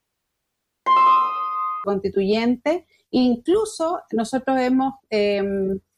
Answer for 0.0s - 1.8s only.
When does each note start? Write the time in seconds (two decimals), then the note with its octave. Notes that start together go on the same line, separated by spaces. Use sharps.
0.86 C6
0.96 E6
1.06 D#6